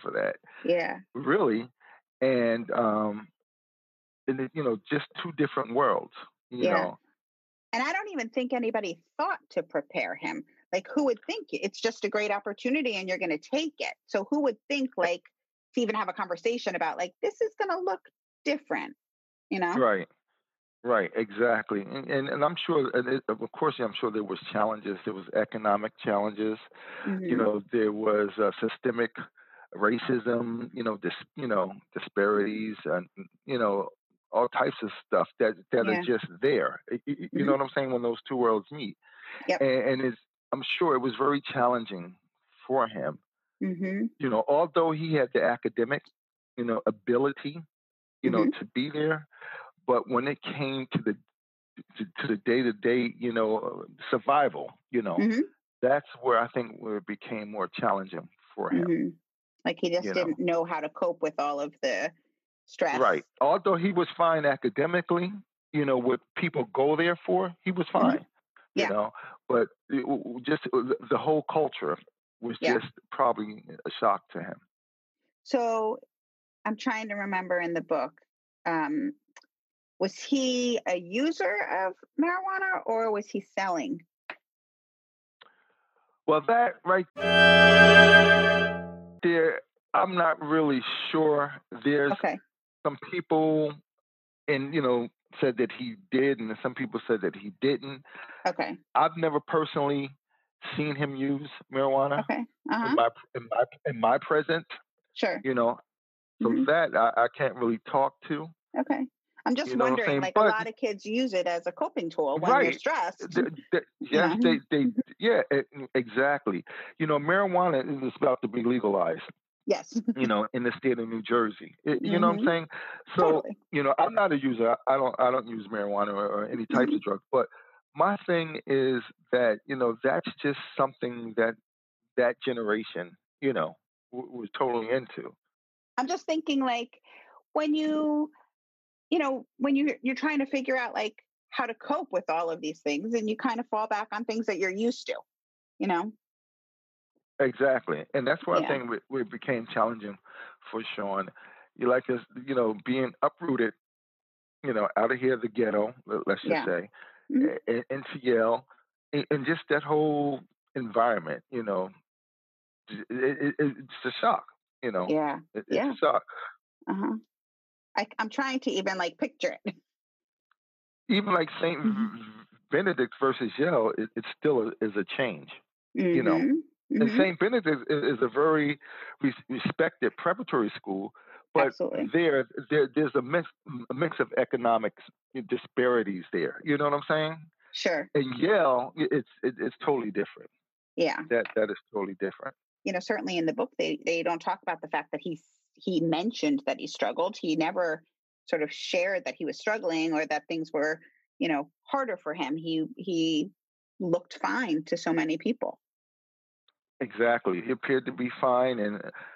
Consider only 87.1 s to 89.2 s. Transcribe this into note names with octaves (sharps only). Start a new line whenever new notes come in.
F2 G#4 D5 E5 G6